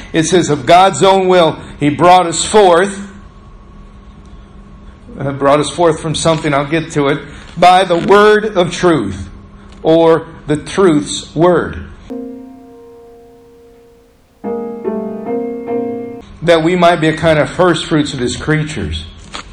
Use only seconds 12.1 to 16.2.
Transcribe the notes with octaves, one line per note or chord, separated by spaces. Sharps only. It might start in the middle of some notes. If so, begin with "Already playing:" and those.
Already playing: A#3 C4
G#3 A#3
G3 A3
A#3 C4
A#3 C4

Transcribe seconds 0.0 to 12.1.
It says, Of God's own will, He brought us forth. Uh, brought us forth from something, I'll get to it, by the word of truth, or the truth's word,